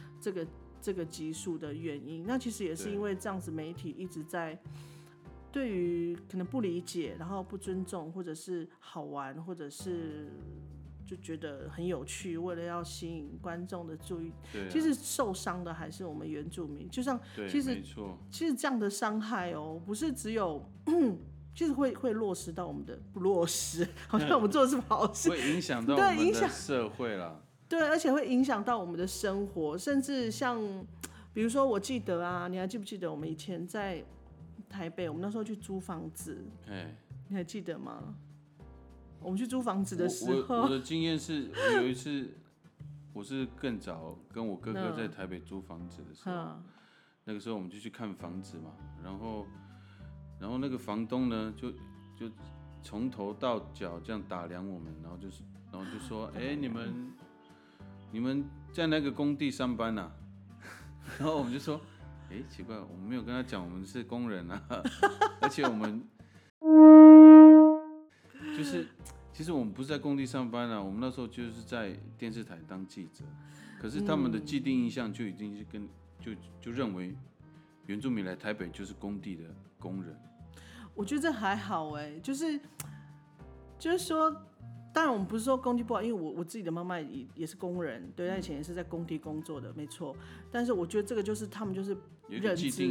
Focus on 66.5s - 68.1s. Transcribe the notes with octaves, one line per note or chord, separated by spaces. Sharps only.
D#4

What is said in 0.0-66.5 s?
这个这个集数的原因。那其实也是因为这样子，媒体一直在。对于可能不理解，然后不尊重，或者是好玩，或者是就觉得很有趣，为了要吸引观众的注意，啊，其实受伤的还是我们原住民。就像，其实，其实这样的伤害哦，不是只有，其实会会落实到我们的不落实，好像我们做的是好事，会影响 到我们的对影响社会啦。对，而且会影响到我们的生活，甚至像，比如说，我记得啊，你还记不记得我们以前在台北，我们那时候去租房子，哎，你还记得吗？我们去租房子的时候。我我，的经验是，我有一次，我是更早跟我哥哥嗯在台北租房子的时候，嗯，那个时候我们就去看房子嘛，然后，然后那个房东呢，就就从头到脚这样打量我们，然后就是，然后就说，哎、你们你们在那个工地上班呐、啊？然后我们就说，哎、奇怪，我们没有跟他讲我们是工人啊，而且我们